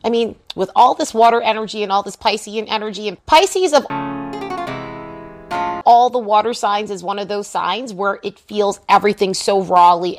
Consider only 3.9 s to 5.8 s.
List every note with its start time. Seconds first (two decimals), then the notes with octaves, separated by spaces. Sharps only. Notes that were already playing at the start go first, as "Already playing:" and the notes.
Already playing: C#3 F3 A3 C#4
4.33 G#4
4.41 G4
4.50 F#4
4.57 F4
4.67 C3 E3 G#3 E4
5.51 A2 F3 G#3 C#4 F4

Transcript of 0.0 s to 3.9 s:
I mean, with all this water energy and all this Piscean energy, and Pisces of